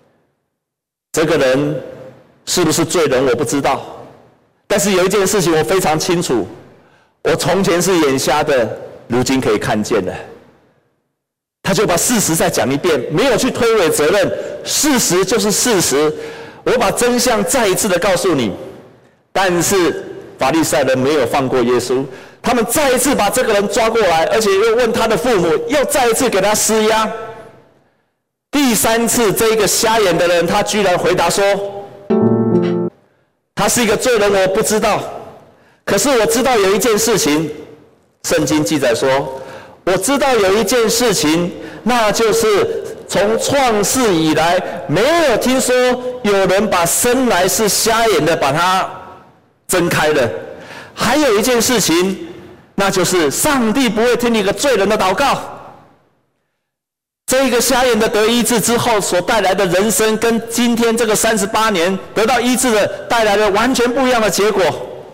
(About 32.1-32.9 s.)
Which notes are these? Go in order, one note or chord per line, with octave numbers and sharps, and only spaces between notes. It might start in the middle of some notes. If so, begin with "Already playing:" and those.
Already playing: F#3 G3 A3
A#2
F3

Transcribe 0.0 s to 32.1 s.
：“这个人是不是罪人我不知道，但是有一件事情我非常清楚，我从前是眼瞎的，如今可以看见了。”他就把事实再讲一遍，没有去推诿责任，事实就是事实，我把真相再一次的告诉你，但是。法利赛人没有放过耶稣，他们再一次把这个人抓过来，而且又问他的父母，又再一次给他施压。第三次，这一个瞎眼的人，他居然回答说